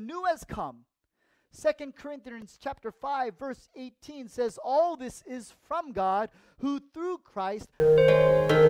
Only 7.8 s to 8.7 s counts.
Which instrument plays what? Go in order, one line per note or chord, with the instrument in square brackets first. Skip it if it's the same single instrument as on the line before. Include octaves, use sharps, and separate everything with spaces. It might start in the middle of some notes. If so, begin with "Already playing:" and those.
Already playing: [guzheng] D#3
[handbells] C5
[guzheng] G#3 [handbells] C#5
[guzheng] D#3 [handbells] A4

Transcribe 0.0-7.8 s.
new has come. Second Corinthians chapter 5 verse 18 says all this is from God who through Christ